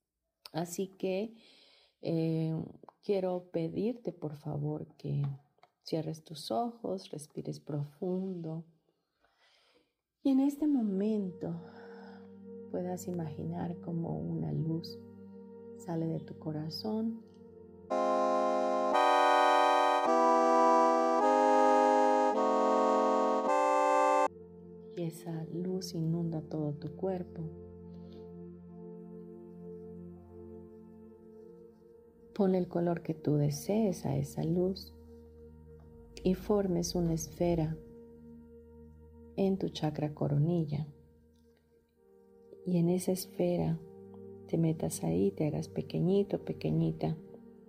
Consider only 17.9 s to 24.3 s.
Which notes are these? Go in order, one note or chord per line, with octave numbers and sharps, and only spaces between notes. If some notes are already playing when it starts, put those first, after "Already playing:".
Already playing: G#3 C4 F4
D4 F#4 B4 D#5 G5
B3 E4 G4
C4 D#4 G#4
A3 C4 D#4 F#4
D4 G4 C5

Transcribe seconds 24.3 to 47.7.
y esa luz inunda todo tu cuerpo. Pon el color que tú desees a esa luz y formes una esfera en tu chakra coronilla. Y en esa esfera te metas ahí, te hagas pequeñito, pequeñita